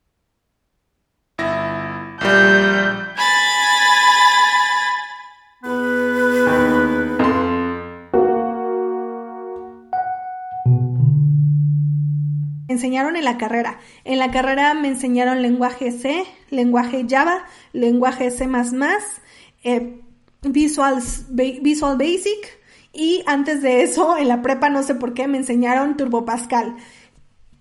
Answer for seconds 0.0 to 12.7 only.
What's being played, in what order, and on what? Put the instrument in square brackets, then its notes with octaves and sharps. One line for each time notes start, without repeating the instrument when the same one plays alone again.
[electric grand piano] G1 E4 A#6
[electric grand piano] A#1 A#2 G3 [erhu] G6
[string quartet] G#5 B5 A6
[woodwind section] E2 B3 B4
[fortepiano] D#2
F2 C6
[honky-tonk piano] A#3 F#4
[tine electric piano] F#5
B2
D3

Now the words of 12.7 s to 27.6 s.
enseñaron en la carrera. En la carrera me enseñaron lenguaje C, lenguaje Java, lenguaje C++, eh, Visual, Visual Basic y antes de eso en la prepa no sé por qué me enseñaron Turbo Pascal.